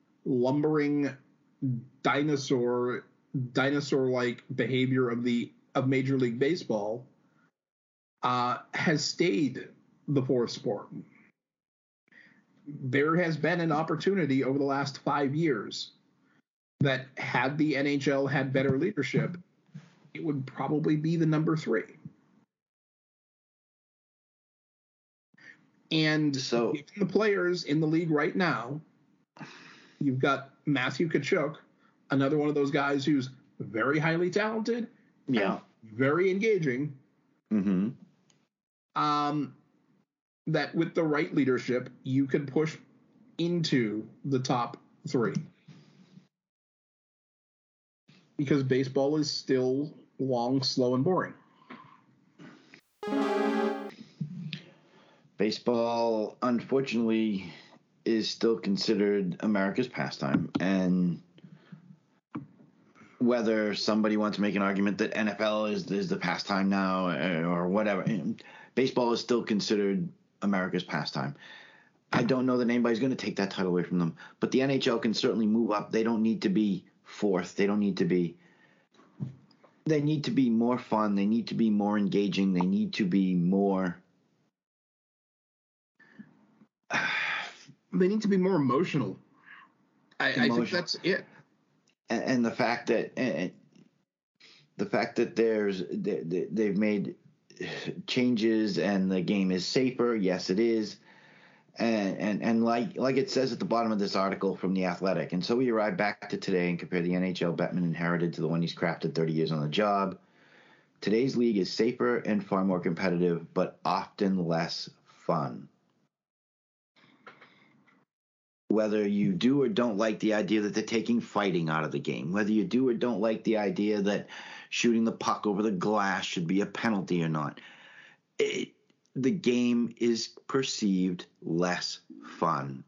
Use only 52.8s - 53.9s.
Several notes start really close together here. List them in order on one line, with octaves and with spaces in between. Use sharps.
G#4 G#3 C#4 A3 G4